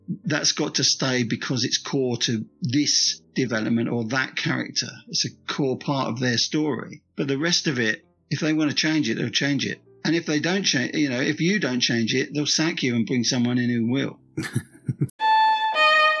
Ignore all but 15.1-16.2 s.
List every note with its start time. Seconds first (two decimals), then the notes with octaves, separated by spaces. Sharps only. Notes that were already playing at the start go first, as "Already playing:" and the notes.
15.21 A5
15.75 D#5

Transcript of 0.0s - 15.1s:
that's got to stay because it's core to this development or that character. It's a core part of their story. But the rest of it, if they want to change it, they'll change it. And if they don't change, you know, if you don't change it, they'll sack you and bring someone in who will.